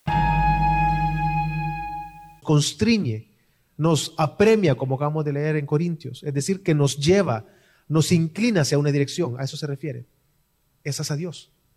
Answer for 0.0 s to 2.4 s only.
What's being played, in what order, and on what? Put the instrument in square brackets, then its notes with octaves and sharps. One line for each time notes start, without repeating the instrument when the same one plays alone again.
[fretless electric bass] D1 G1 [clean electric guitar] D#3 E3 A#5 [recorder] G#5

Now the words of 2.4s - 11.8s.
constriñe, nos apremia, como acabamos de leer en Corintios, es decir, que nos lleva, nos inclina hacia una dirección, a eso se refiere. Esa es a Dios.